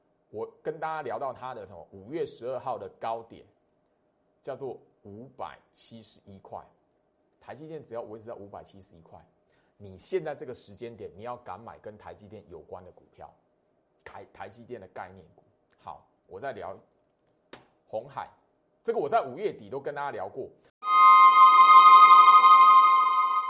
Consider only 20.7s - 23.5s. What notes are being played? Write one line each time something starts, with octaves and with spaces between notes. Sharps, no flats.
C6 D#6